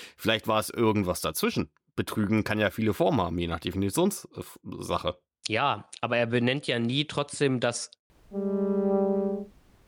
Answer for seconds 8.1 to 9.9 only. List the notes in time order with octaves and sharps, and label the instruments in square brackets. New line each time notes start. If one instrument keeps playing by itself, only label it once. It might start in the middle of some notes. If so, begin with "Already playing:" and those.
[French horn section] G3 G#3